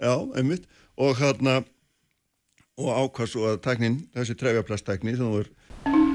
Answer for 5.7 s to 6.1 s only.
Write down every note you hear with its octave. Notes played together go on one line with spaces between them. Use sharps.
C#4
D#4